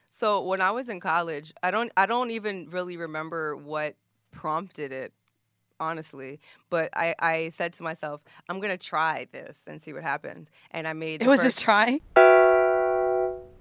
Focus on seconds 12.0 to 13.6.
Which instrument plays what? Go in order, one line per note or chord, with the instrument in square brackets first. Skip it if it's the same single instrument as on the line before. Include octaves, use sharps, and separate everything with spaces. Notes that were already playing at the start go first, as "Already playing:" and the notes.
[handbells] F#4 B4 E5 G5 F6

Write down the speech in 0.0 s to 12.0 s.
So when I was in college, I don't I don't even really remember what prompted it, honestly. But I, I said to myself, I'm gonna try this and see what happens. And I made It the was just trying?